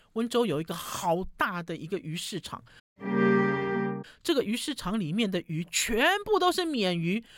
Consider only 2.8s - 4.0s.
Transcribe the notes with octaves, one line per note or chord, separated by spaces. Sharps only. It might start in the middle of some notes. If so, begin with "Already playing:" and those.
C#3 G3 A#3 G4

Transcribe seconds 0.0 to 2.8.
温州有一个好大的一个鱼市场，